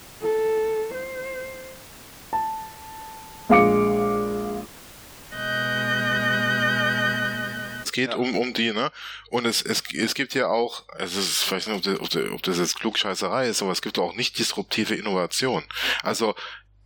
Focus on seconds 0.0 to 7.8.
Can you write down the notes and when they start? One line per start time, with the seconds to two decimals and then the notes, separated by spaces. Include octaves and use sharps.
0.22 A4
0.94 C5
2.33 A5
3.49 A#1 G#3 F5 D6 C#7
5.36 B2 G#3 D#5 F#6 G6 A#6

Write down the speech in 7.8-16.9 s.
es geht ja. um, um die, ne? Und es, es, es gibt ja auch, also es ist vielleicht nicht, ob das, ob das jetzt Klugscheißerei ist, aber es gibt auch nicht disruptive Innovation. Also